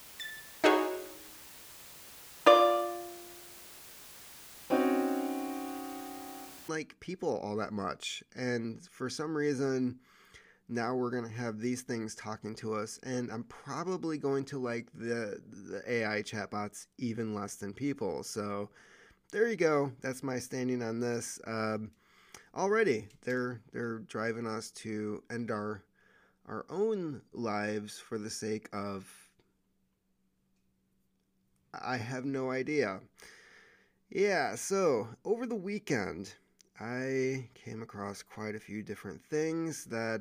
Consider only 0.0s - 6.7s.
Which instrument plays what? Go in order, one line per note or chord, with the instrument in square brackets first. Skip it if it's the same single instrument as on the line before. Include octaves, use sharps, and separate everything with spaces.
[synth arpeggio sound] A6
D#4 E4 F#4 G#4 C#5
[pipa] F4 D5
[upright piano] C4 C#4 D#4 F#4